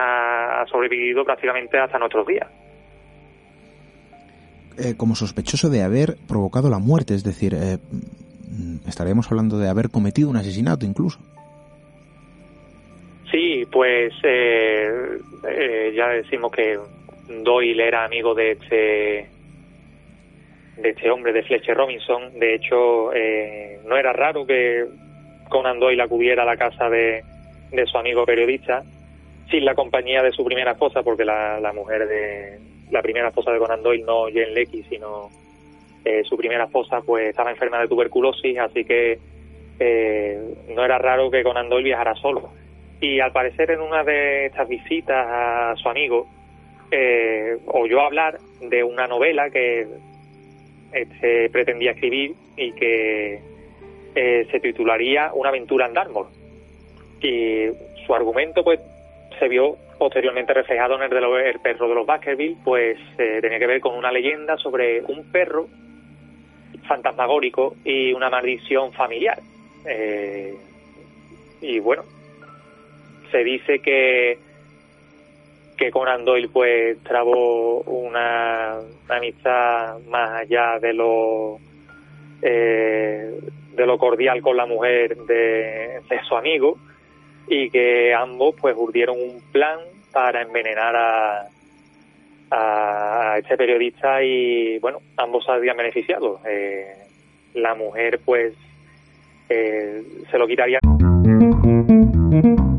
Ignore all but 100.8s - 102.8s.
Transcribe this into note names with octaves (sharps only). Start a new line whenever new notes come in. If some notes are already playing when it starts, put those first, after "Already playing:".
D2
F2
A2
A#3
F1
A#2
A3
B1
E2
D#3
A#3
C2